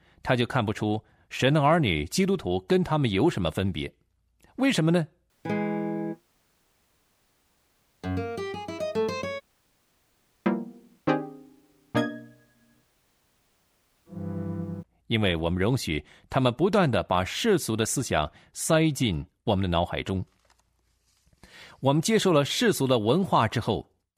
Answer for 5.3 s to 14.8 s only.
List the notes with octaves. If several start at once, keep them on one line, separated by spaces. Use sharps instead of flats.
E3 G#3
F#2
A#3
G4
G#4
E4
D#5
A3
C5
C#5
F3 G3 A#3 B3 E4
D#3 C4 D4 G4 G#4
B2 A#3 D4 D#5 G#6
G2 E3 F3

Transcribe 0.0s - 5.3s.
他就看不出神的儿女基督徒跟他们有什么分别。为什么呢？